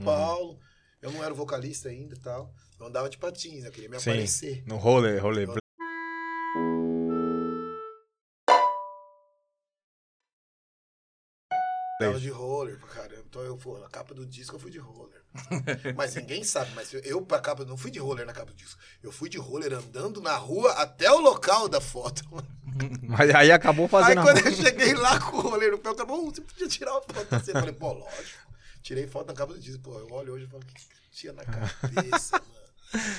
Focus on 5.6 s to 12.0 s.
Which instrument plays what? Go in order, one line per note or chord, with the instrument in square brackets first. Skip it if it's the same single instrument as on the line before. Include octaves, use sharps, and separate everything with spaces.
[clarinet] E4
[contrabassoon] E2
[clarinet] A4
[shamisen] D5 F5 B5
[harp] F#5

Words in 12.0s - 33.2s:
andava de roller pra caramba. Então eu fui, na capa do disco eu fui de roller. mas ninguém sabe, mas eu, eu pra capa, não fui de roller na capa do disco. Eu fui de roller andando na rua até o local da foto. Mas aí acabou Aí fazendo. a- quando eu cheguei lá com o roller no pé, falou, "Ô, você podia tirar uma foto assim. Eu falei, pô, lógico. Tirei foto na capa do disco. Pô, eu olho hoje e falo, o que tinha na cabeça, mano?